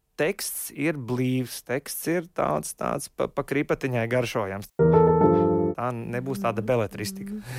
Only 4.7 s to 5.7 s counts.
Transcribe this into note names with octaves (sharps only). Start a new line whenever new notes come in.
E2 E3 A#4
A4
A4
G2 F3 A4